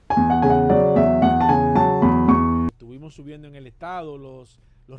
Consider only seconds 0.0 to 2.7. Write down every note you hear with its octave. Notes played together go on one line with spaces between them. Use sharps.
G#5
E2
F#5
C#3 G#5
F#5
F#3 D5
E2 E5
E2 F#5
A5
C#3 G#5
F#3 A5
E2 B5
E2 C#6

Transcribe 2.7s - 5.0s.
estuvimos subiendo en el estado, los, los